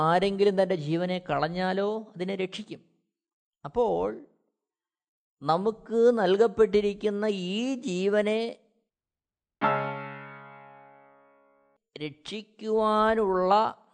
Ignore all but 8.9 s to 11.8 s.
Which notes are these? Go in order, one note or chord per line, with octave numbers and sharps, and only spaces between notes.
C#3 G#3 C#4 F5 A5 E6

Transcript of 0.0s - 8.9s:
ആരെങ്കിലും തന്റെ ജീവനെ കളഞ്ഞാലോ അതിനെ രക്ഷിക്കും. അപ്പോൾ നമുക്ക് നൽകപ്പെട്ടിരിക്കുന്ന ഈ ജീവനെ